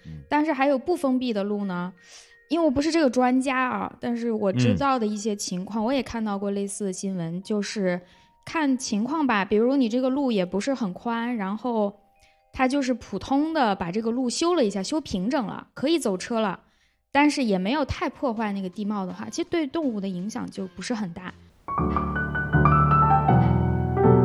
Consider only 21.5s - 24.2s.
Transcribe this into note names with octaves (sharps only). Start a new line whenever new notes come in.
C#6
D2 D3 F#3 D6
D6
F#6
F#6
D2 D3 F#3 F#6
D6
E6
E6
A5
G5
E2 B2 F#3 F#5
G4
B2 F#3 A4